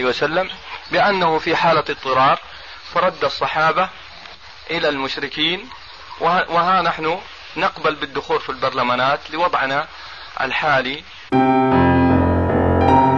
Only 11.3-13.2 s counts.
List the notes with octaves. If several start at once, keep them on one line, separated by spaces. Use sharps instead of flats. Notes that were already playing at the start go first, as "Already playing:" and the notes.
C3 G5
F2
F1
F1
G5
C3 A#5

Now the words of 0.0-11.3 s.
وسلم بأنه في حالة اضطرار فرد الصحابة إلى المشركين وها نحن نقبل بالدخول في البرلمانات لوضعنا الحالي